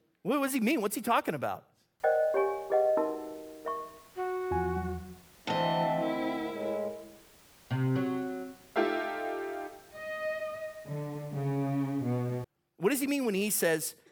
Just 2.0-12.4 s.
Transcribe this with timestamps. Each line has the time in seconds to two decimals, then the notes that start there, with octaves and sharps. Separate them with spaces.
2.04 A#4 C5 D5 D#5 F#5 G5
2.34 G4 C#5 F5 G#5 C#6
2.70 G4 G#4 B4 D#5 F5 F#5
2.97 D#4 F#4 A#4 E5 A5 E6
3.65 A#4 E5 C#6
4.16 F#4
4.51 E2 F3 F4 G#5
4.76 F#3
5.47 D2 E3 C4 D#5 E5 A5
6.01 E4 A#4
6.50 A2 G#3
7.71 C3
7.96 F#3
8.76 D#4 F4 G4 A4 E5 F5
9.94 D#5
10.88 D3
11.34 C#3
12.04 B2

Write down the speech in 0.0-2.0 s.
What does he mean? What's he talking about?